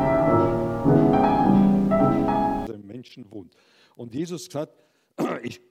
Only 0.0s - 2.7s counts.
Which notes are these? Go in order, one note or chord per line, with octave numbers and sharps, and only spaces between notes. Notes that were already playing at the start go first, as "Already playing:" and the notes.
Already playing: D#2 C#3 E3 A#3 E5 G5
A#2 A#3 C#4
D#2 C#3 G#3 B3 E4
G5
G#5
G5
C#3 E3 G3 B3
E5
C#3 G#3 B3 E4 G5
G#5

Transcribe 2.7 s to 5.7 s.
er im Menschen wohnt. Und Jesus sagt, ich